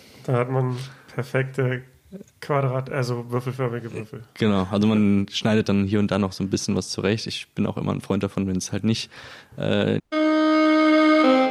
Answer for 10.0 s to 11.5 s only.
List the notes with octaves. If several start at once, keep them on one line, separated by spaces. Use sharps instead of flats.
D#4
C4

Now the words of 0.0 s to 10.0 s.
Da hat man perfekte Quadrat, also würfelförmige Würfel. Genau, also man schneidet dann hier und da noch so ein bisschen was zurecht. Ich bin auch immer ein Freund davon, wenn es halt nicht äh,